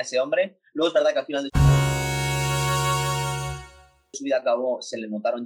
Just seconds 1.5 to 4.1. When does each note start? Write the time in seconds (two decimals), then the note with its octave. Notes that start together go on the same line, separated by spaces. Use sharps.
1.55 C#2 F#4 A#4 C#5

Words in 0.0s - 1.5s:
ese hombre. Luego es verdad que al final de